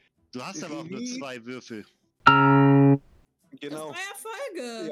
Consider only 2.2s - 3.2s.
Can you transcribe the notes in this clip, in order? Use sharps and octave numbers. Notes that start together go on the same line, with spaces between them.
C#3 A#5 E6 F6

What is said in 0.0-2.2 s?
du hast aber auch nur zwei Würfel.